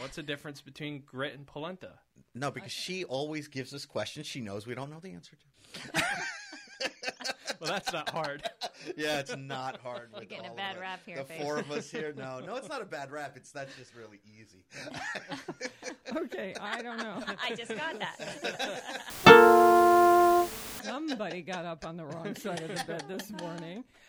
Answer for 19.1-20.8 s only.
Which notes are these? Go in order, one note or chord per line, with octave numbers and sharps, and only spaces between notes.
A#3 F4 A4